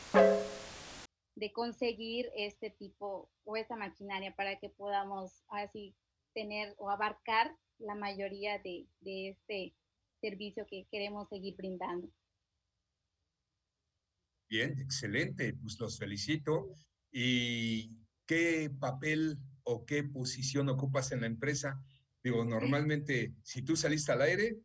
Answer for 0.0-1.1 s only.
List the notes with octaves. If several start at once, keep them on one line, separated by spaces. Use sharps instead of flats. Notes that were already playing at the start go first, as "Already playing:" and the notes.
G3 G#4 C5 C#5 E5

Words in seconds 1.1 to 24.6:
de, conseguir este tipo o esta maquinaria para que podamos así tener o abarcar la mayoría de, de este servicio que queremos seguir brindando. Bien, excelente, pues los felicito. ¿Y qué papel o qué posición ocupas en la empresa? Digo, normalmente, si tú saliste al aire,